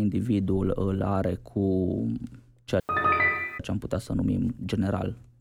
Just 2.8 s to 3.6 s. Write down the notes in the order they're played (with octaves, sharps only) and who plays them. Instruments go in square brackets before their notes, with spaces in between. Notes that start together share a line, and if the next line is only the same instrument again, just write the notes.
[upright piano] D#6
A6
D#6
D7
B6